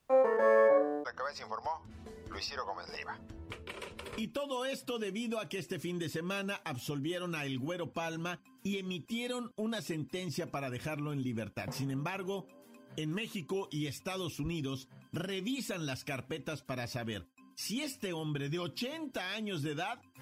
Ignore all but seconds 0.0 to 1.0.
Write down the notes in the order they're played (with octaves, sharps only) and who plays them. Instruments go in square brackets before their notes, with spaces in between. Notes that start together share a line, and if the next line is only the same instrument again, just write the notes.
[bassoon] C4
[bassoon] A3 [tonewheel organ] A#4
[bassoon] A3 [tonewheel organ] C#5
[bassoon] D3